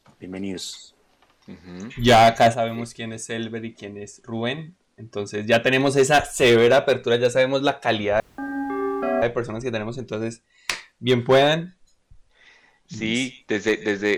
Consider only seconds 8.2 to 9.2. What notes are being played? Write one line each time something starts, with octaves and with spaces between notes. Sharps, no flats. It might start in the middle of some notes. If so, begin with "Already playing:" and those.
C#4
G4
B3 C#5 E5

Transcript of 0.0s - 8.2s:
bienvenidos. Ya acá sabemos quién es Elber y quién es Rubén. Entonces ya tenemos esa severa apertura, ya sabemos la calidad